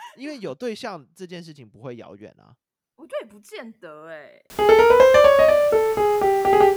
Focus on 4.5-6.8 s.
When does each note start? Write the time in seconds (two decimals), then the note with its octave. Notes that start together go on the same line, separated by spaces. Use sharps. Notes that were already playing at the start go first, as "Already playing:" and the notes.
4.59 G#4
4.69 A4
4.79 A#4
4.90 B4
5.00 C5
5.14 D5
5.24 C#5
5.39 D#5
5.48 D5
5.72 A4
5.97 G#4
6.21 G4
6.45 G4
6.53 G#4
6.60 G4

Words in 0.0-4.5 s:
因为有对象这件事情不会遥远啊。我觉得也不见得哎。